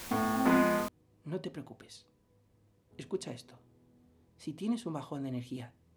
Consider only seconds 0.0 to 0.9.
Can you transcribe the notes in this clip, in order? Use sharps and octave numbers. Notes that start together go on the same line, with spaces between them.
A2 B3
C4
F3 G#3 B3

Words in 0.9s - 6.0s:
no te preocupes. Escucha esto. Si tienes un bajón de energía,